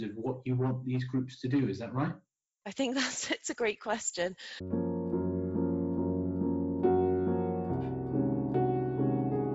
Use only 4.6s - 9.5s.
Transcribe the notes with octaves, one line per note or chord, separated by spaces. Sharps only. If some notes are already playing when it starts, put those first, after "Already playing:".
Already playing: F#2
F3 A#3 C#4
F#2
F3 A#3 C#4
F#2
F3 A#3 C#4
F#2 F#4
F3 A#3 C#4
C2
C3 D#3 G#3 C#4
C2 F#4
C3 D#3 G#3 C#4
G#4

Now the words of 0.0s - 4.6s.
of what you want these groups to do, is that right? I think that's it's a great question.